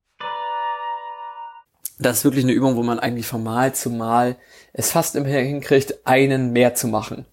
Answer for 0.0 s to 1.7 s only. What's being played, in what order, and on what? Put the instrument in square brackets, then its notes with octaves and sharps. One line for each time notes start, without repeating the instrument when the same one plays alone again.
[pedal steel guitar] B4 D5 [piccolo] A#5